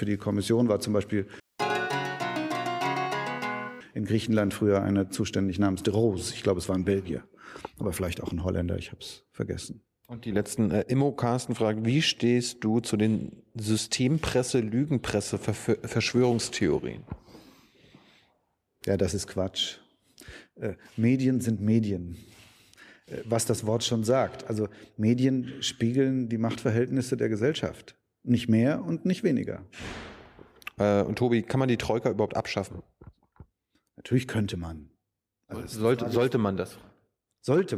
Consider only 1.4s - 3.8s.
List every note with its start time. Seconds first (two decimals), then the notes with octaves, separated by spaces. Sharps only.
1.59 A#2 F#3 G#4
1.70 G#4
1.75 F#4
1.90 C#3 F#3 G#4
2.05 F#4
2.20 B2 F#3 F4
2.36 D#4
2.50 B2 F#3 F4
2.66 F4
2.81 C#3 F3 G#3 F#4
2.96 F#4
3.11 C#3 F3 G#3 G#4
3.26 B3
3.42 B2 G#3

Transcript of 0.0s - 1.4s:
für die Kommission war zum Beispiel